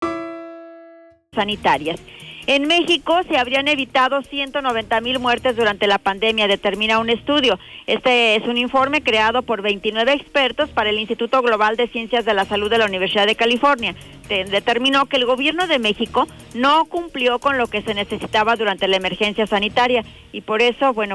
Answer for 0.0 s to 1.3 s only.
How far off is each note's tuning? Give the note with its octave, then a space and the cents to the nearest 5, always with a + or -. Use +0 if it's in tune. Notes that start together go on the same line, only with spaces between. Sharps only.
E4 +15 C#5 +0 D6 +0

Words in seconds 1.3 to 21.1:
sanitarias. En México se habrían evitado 190 mil muertes durante la pandemia, determina un estudio. Este es un informe creado por 29 expertos para el Instituto Global de Ciencias de la Salud de la Universidad de California. determinó que el gobierno de México no cumplió con lo que se necesitaba durante la emergencia sanitaria y por eso, bueno,